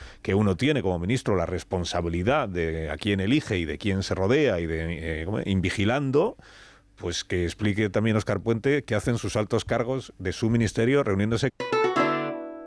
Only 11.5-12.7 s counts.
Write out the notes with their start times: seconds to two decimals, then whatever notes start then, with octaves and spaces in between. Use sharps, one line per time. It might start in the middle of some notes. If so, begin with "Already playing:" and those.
11.60 B4
11.72 A4
11.84 F#4
11.96 D3 B3 D4 E4